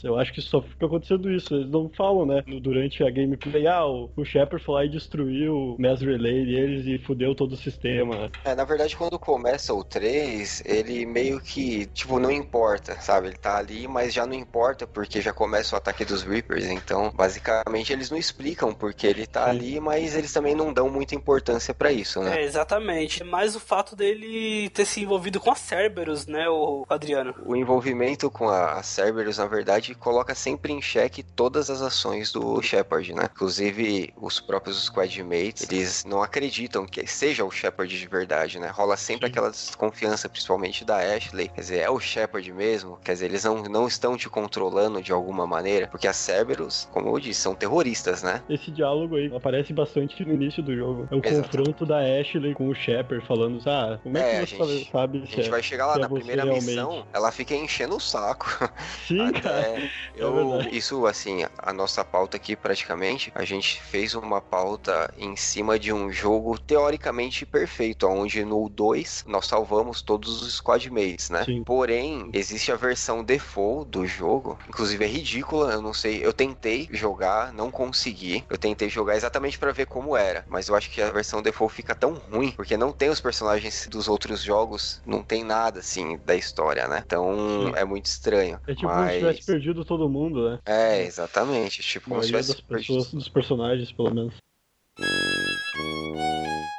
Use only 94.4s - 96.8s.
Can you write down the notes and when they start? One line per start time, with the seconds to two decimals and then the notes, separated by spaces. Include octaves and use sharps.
94.99 F#1 E6 G#6
95.75 D#2 C#6
96.16 F#5
96.48 G#5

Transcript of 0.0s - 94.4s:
Eu acho que só fica acontecendo isso, eles não falam, né, durante a gameplay, ah, o, o Shepard foi lá e destruiu o Mass Relay deles e fudeu todo o sistema. É, na verdade, quando começa o 3, ele meio que, tipo, não importa, sabe? Ele tá ali, mas já não importa porque já começa o ataque dos Reapers. Então, basicamente, eles não explicam porque ele tá Sim. ali, mas eles também não dão muita importância pra isso, né? É, exatamente. Mas o fato dele ter se envolvido com a Cerberus, né, o Adriano? O envolvimento com a a Cerberus, na verdade, coloca sempre em xeque todas as ações do Shepard, né? Inclusive, os próprios squadmates, eles não acreditam que seja o Shepard de verdade, né? Rola sempre Sim. aquela desconfiança, principalmente da Ashley. Quer dizer, é o Shepard mesmo? Quer dizer, eles não, não estão te controlando de alguma maneira? Porque as Cerberus, como eu disse, são terroristas, né? Esse diálogo aí aparece bastante no início do jogo. É o Exato. confronto da Ashley com o Shepard falando, ah, como é, É, a que você gente- sabe A gente é, vai chegar lá é na primeira realmente? missão, ela fica enchendo o saco. Sim, cara. Até eu, verdade. isso assim, a nossa pauta aqui praticamente, a gente fez uma pauta em cima de um jogo teoricamente perfeito, onde no 2 nós salvamos todos os squadmates, né? Sim. Porém, existe a versão default do jogo, inclusive é ridícula, eu não sei, eu tentei jogar, não consegui. Eu tentei jogar exatamente pra ver como era, mas eu acho que a versão default fica tão ruim, porque não tem os personagens dos outros jogos, não tem nada assim da história, né? Então Sim. é muito estranho. É tipo como se mas... tivesse perdido todo mundo, né? É, exatamente. Tipo, A maioria tivesse das pessoas, dos personagens, pelo menos.